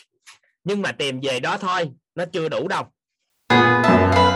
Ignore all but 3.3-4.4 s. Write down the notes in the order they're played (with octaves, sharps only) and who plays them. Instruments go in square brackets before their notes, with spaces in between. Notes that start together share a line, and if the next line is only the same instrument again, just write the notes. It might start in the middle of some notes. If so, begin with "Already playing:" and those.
[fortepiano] A#2 [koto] B3 [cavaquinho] G#4
[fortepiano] F#2 E5 [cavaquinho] A5
[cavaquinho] B4 F5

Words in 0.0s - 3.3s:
Nhưng mà tìm về đó thôi, nó chưa đủ đâu.